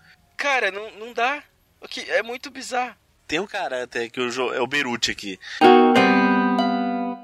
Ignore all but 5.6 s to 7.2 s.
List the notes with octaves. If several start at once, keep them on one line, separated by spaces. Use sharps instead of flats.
B3 D#4 F#4 A#4 G5
G3 B3 C4 G6
F5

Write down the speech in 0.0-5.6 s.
Cara, não, não dá. O que- É muito bizarro. Tem um cara até que o é o Beruti aqui,